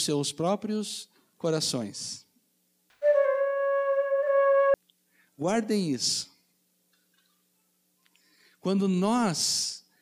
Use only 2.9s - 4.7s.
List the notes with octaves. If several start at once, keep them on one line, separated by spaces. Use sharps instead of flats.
D5
C#5
C5
C#5
D5
C#5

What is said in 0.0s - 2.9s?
seus próprios corações.